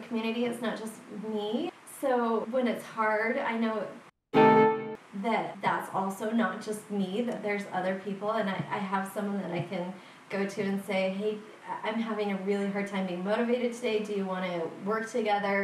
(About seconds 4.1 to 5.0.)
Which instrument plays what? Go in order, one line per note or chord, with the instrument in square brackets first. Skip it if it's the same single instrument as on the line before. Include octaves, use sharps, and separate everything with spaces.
[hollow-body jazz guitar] C3 D#3 A3 D#4 G4 [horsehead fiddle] A4